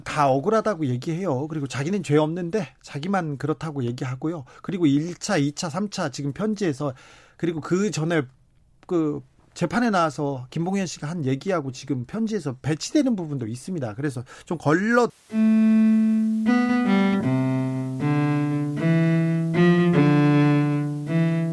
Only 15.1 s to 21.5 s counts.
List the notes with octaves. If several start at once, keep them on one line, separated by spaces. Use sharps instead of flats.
A3
B3
G3
C3
D3
E3
F3
D3
E3